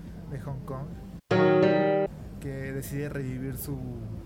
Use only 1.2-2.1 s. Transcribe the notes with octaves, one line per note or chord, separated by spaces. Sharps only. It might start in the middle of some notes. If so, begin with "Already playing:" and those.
D#3 F#3
G3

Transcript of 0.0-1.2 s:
de Hong Kong